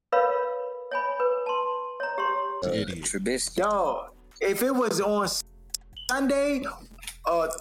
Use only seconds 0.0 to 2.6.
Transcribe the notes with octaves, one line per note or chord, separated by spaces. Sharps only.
A#4 B4 C#5 F5 B5
C#5 G#5 B5
B4
A5 C6
C#5 A#5
G4 C#5 C6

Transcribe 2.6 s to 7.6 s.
uh, uh, idiot. Trubisky. Dog, if it was on Sunday, uh,